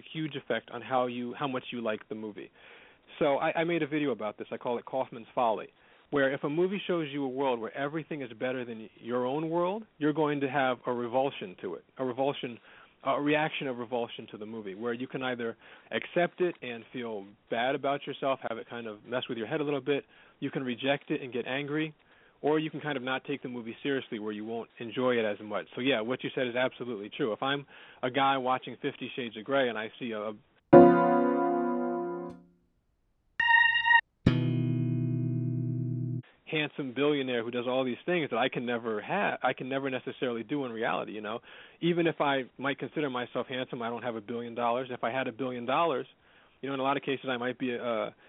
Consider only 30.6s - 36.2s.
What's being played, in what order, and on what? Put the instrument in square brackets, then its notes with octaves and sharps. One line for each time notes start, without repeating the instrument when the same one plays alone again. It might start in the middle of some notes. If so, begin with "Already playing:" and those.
[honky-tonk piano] F3 B3 C#4 F4
[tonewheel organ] A#5
[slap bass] B2 D#3 E3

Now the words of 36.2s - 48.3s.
handsome billionaire who does all these things that I can never have I can never necessarily do in reality, you know. Even if I might consider myself handsome, I don't have a billion dollars. If I had a billion dollars, you know, in a lot of cases I might be uh